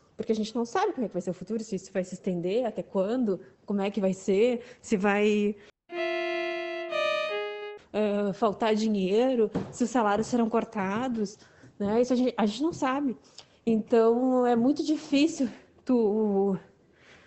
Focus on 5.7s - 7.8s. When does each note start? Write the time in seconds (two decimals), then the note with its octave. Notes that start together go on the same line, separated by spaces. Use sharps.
5.92 F4 E5
6.90 D5 D#5
7.31 G#4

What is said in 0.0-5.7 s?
porque a gente não sabe como é que vai ser o futuro, se isso vai se estender, até quando, como é que vai ser, se vai